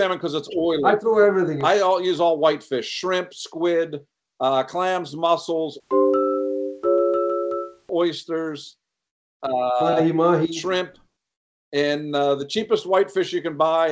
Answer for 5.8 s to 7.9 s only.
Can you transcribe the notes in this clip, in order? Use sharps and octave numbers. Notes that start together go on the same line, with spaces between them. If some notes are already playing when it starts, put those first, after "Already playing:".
D4 G4 C5 C6
E6
F4 G#4 C#5 E6
E6
E6
E6
E6